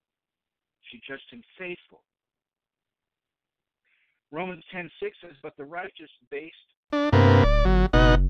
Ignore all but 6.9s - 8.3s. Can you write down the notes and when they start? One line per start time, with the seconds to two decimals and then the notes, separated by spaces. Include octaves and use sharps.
6.93 D4
7.13 G2 C3 A#3 B3
7.44 D1 D5
7.65 G1 F#3
7.93 F#1 B2 D#4 F#5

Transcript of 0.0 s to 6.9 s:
She judged him faithful. Romans 10:6 says, "But the righteous based